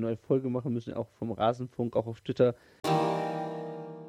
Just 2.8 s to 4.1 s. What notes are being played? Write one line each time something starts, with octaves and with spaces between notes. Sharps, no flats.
D#3 E3 G3 A#3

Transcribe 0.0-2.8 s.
neue Folge machen müssen, auch vom Rasenfunk, auch auf Twitter.